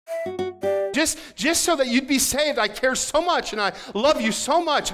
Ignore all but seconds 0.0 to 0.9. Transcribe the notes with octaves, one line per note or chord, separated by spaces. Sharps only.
E5
F#4
F#4
G4 D5